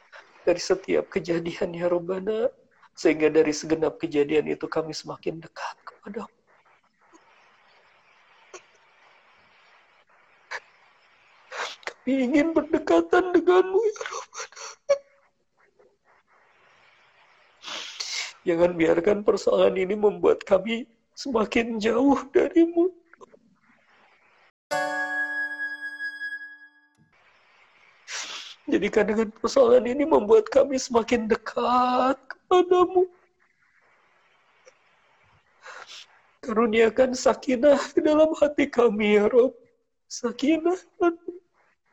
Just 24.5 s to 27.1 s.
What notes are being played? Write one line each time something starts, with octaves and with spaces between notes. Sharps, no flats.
D4 C#5 F#5 G#6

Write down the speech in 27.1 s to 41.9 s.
Jadikan dengan persoalan ini membuat kami semakin dekat kepadamu. Karuniakan sakinah ke dalam hati kami ya Rob. Sakinah